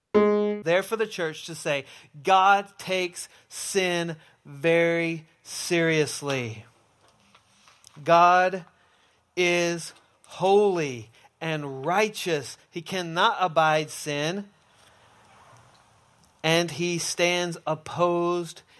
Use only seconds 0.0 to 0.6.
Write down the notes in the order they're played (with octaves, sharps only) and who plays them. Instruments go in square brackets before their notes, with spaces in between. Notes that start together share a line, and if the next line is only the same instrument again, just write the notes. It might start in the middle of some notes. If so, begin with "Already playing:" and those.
[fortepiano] G#3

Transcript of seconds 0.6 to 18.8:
there for the church to say God takes sin very seriously. God is holy and righteous. He cannot abide sin. And he stands opposed